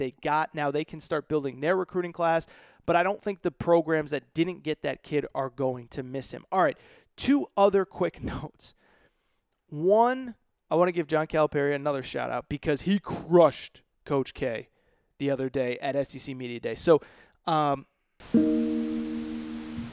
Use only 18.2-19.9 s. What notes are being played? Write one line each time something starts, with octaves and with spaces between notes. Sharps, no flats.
A#3 D#4